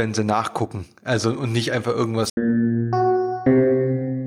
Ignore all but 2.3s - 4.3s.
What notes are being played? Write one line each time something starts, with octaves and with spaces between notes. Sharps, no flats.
A#2
F#4
C3